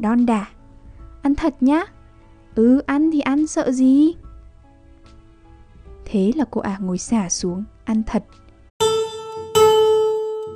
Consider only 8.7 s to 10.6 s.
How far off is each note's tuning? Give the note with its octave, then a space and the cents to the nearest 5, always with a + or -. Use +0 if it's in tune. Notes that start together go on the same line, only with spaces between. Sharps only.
A4 +10
A4 -20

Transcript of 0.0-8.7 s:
đon đả, Ăn thật nhá. Ừ ăn thì ăn sợ gì? Thế là cô ả ngồi xả xuống Ăn thật.